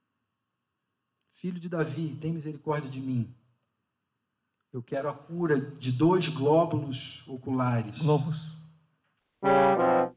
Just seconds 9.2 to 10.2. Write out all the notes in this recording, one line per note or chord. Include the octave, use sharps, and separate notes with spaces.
C#3 G3
B1 B2 F3 C4